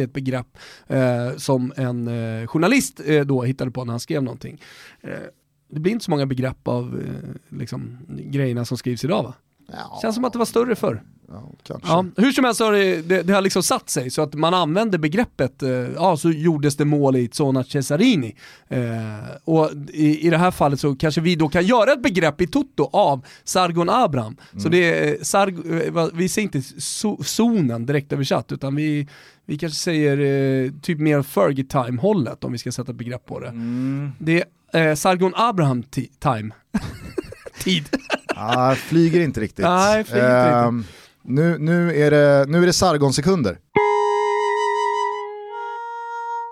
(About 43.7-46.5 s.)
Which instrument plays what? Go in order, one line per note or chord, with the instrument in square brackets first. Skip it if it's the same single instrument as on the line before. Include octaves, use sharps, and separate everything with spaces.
[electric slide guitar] G#4 [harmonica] A#5 B5
[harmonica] A#4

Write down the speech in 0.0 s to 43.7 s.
ett begrepp eh, som en eh, journalist eh, då hittade på när han skrev någonting. Eh, det blir inte så många begrepp av eh, liksom, grejerna som skrivs idag va? Ja, Känns som att det var större förr. ja, kanske. Ja, hur som helst så har det, det, det har liksom satt sig så att man använder begreppet, eh, ja så gjordes det mål i Zona Cesarini. Eh, och i, i det här fallet så kanske vi då kan göra ett begrepp i Toto av Sargon Abraham. Så det är, Sarg, eh, vi säger inte so, zonen direkt översatt utan vi, vi kanske säger eh, typ mer Fergie time-hållet om vi ska sätta begrepp på det. Det är eh, Sargon Abraham ti- time. Tid. Ah, flyger inte riktigt. Nej, flyger inte Ehm, Nu, nu, är det, nu är det Sargon-sekunder.